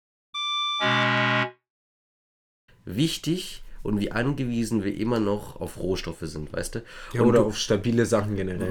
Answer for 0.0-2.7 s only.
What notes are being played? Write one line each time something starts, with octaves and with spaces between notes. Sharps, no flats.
D6
B2 G#3 C#4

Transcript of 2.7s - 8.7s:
wichtig und wie angewiesen wir immer noch auf Rohstoffe sind, weißt du? Ja, oder du, auf stabile Sachen generell.